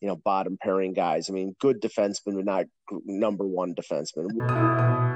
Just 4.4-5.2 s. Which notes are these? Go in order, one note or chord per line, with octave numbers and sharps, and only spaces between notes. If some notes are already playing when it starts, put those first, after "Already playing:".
Already playing: B2 A3
D#6
E4
B2 D#6